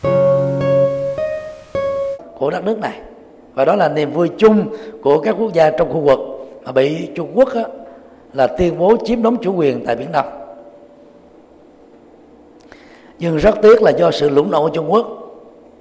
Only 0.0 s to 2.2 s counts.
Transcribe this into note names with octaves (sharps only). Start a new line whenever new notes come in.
C#3 F#3 C#4 F4 C#5
C#5
D#5
C#5